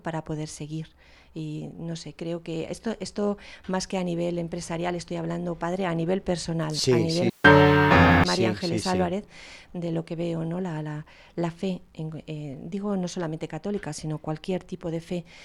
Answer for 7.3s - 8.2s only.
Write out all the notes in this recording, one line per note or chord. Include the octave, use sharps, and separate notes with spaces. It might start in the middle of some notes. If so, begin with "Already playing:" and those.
F#2 D3 F#3 G6
G1 F2 C#3 E3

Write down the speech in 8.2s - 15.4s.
María sí, Ángeles Álvarez, de lo que veo, ¿no? La, la, la fe, en, eh, digo no solamente católica, sino cualquier tipo de fe